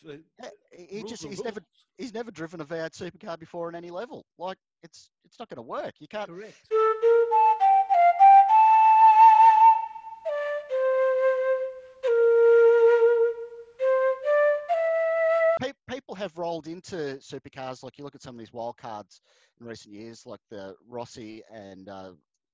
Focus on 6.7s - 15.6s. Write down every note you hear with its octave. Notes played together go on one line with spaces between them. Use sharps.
A4
A#4
A5
G5
G5
F5
G5
A5
E5
D5
C5
C5
A#4
C5
D5
F5
E5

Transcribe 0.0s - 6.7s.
Yeah, he rules just he's never he's never driven a V8 supercar before on any level. Like it's it's not going to work. You can't. Correct.